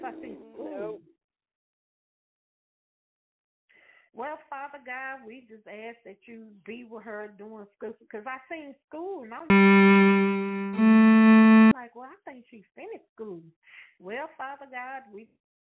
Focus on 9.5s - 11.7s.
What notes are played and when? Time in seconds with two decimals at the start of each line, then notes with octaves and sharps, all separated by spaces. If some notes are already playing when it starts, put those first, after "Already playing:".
Already playing: G3
10.76 A3